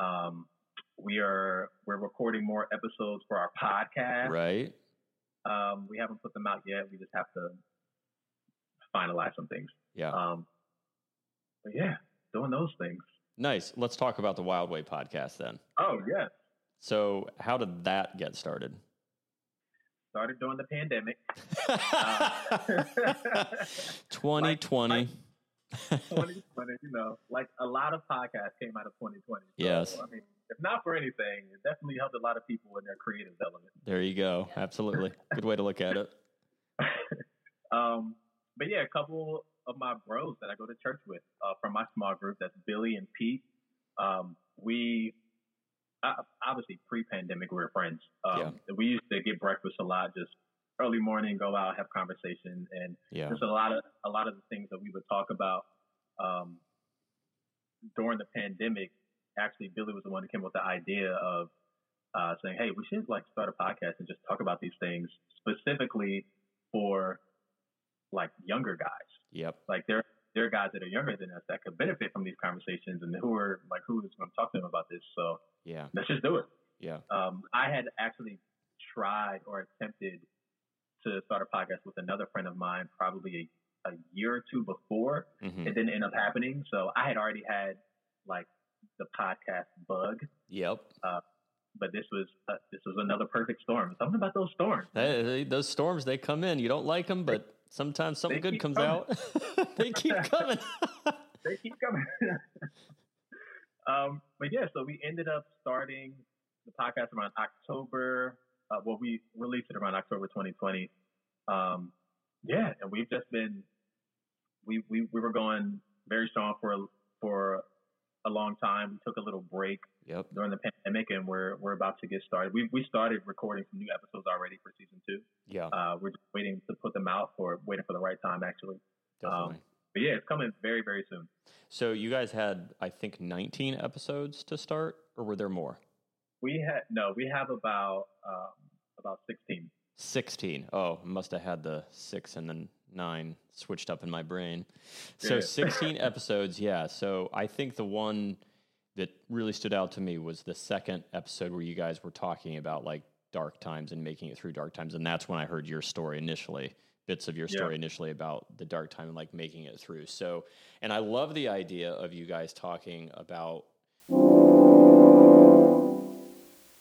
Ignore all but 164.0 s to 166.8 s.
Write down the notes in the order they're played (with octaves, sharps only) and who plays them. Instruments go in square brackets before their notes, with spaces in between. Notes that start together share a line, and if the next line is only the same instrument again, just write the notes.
[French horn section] E3 G3 B3 C4 D4 F4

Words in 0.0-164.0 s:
Um, we are we're recording more episodes for our podcast. Right. Um, we haven't put them out yet. We just have to finalize some things. Yeah. Um, but yeah, doing those things. Nice. Let's talk about the Wild Way podcast then. Oh yes. So, how did that get started? started during the pandemic. 2020. 2020, you know, like a lot of podcasts came out of 2020. So, Yes. I mean, if not for anything, it definitely helped a lot of people in their creative element. there you go. Absolutely. Good way to look at it. Um, but yeah, a couple of my bros that I go to church with uh, from my small group, that's Billy and Pete. Um, we uh, obviously pre-pandemic we were friends. Um, We used to get breakfast a lot, just early morning, go out, have conversation, and Yeah. just a lot of a lot of the things that we would talk about um, during the pandemic. Actually, Billy was the one who came up with the idea of uh, saying, "Hey, we should like start a podcast and just talk about these things specifically for like younger guys. Yep. Like there there are guys that are younger than us that could benefit from these conversations, and who are like who is going to talk to them about this. So Yeah. let's just do it." Yeah. Um, I had actually tried or attempted to start a podcast with another friend of mine probably a, a year or two before. hmm It didn't end up happening. So I had already had like the podcast bug, Yep. but this was uh, this was another perfect storm. Something about those storms. Hey, they- those storms, they come in. You don't like them, but sometimes something good comes coming. out. they keep coming. they keep coming. um, but yeah, so we ended up starting the podcast around October. Uh, well, we released it around October 2020. Um, yeah, and we've just been we we we were going very strong for a, for a long time. We took a little break yep. during the pandemic, and we're we're about to get started. We we started recording some new episodes already for season two. Yeah. Uh, we're just waiting to put them out for waiting for the right time, actually. Definitely. Um, but yeah, it's coming very very soon. so you guys had, I think, 19 episodes to start, or were there more? We had no, we have about um, about sixteen. 16. Oh, must have had the six and then nine switched up in my brain. So Yeah. 16 episodes, yeah. So I think the one that really stood out to me was the second episode where you guys were talking about like dark times and making it through dark times. And that's when I heard your story initially, bits of your story Yeah. initially about the dark time and like making it through. So, and I love the idea of you guys talking about